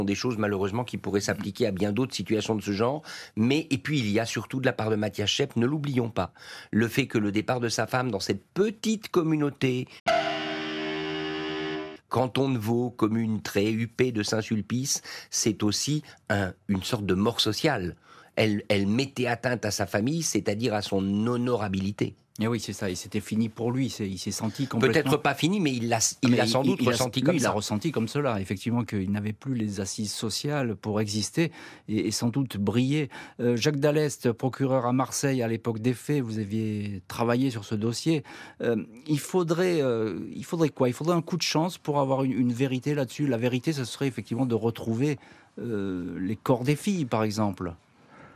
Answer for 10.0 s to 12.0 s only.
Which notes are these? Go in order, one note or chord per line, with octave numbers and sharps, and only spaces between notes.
D#4 G4 E5 F5 F#6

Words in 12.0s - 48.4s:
canton de Vaud, commune très huppée de Saint-Sulpice, c'est aussi une sorte de mort sociale. Elle, elle mettait atteinte à sa famille, c'est-à-dire à son honorabilité. Et oui, c'est ça. Et c'était fini pour lui. Il s'est senti complètement. Peut-être pas fini, mais il l'a, il l'a sans doute ressenti comme ça. Il a ressenti comme cela. Effectivement, qu'il n'avait plus les assises sociales pour exister et, sans doute briller. Euh, Jacques Dallest, procureur à Marseille à l'époque des faits, vous aviez travaillé sur ce dossier. Euh, il faudrait, euh, il faudrait quoi? Il faudrait un coup de chance pour avoir une, une vérité là-dessus. La vérité, ce serait effectivement de retrouver les corps des filles, par exemple,